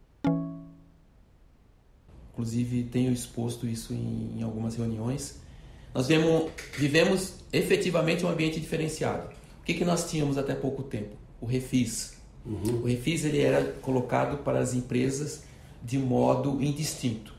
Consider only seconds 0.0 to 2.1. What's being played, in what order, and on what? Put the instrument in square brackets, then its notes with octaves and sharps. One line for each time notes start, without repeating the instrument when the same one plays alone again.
[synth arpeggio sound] E3 C#4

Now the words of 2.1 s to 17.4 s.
inclusive tenho exposto isso em, em algumas reuniões. Nós vivemos, vivemos efetivamente um ambiente diferenciado. O que, que nós tínhamos até pouco tempo? O refis. Uhum. O refis ele era colocado para as empresas de modo indistinto.